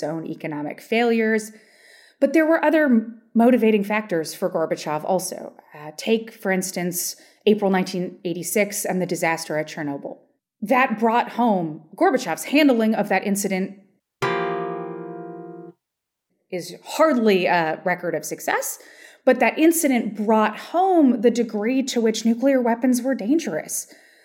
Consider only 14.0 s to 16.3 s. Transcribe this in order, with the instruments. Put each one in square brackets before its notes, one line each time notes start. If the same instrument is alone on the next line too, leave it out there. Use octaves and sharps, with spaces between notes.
[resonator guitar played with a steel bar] E3 F3 A#3 G4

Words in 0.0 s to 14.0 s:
own economic failures. But there were other motivating factors for Gorbachev also. Uh, take, for instance, April 1986 and the disaster at Chernobyl. That brought home Gorbachev's handling of that incident